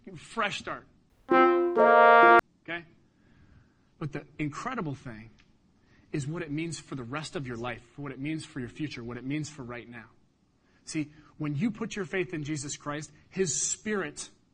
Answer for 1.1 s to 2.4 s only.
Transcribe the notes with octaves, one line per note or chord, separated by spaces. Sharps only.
C4 F4
A#3 A4 C5 D#5
F4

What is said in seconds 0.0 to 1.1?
fresh start.